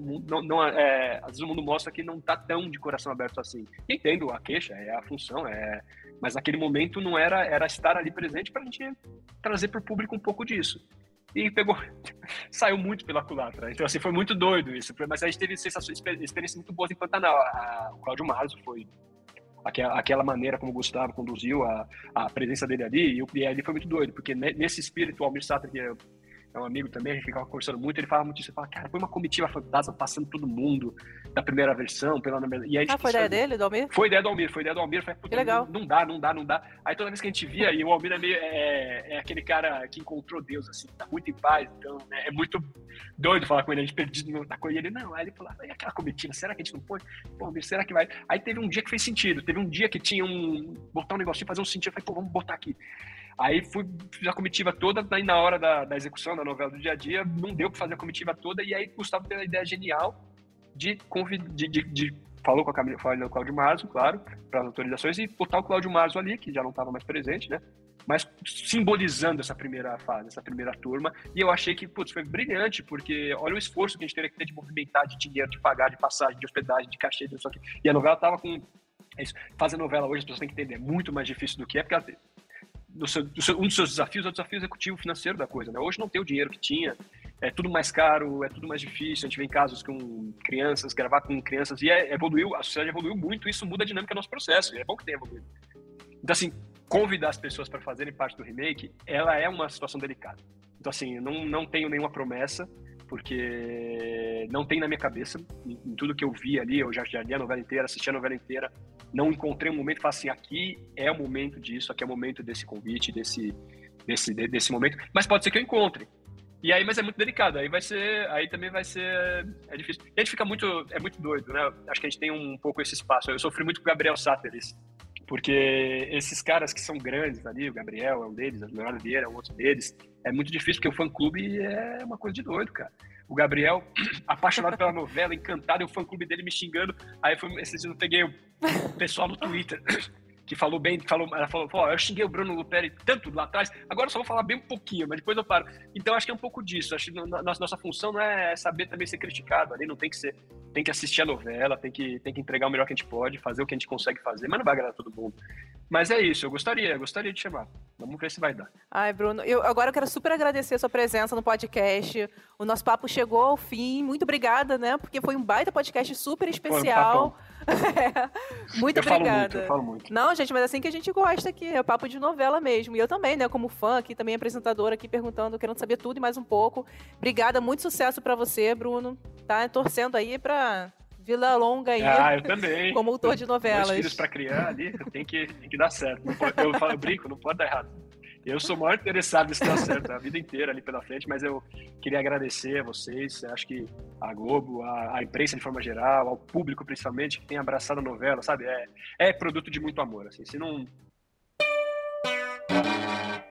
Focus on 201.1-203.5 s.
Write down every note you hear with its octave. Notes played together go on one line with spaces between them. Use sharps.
D5
B3
F2 A#2
G2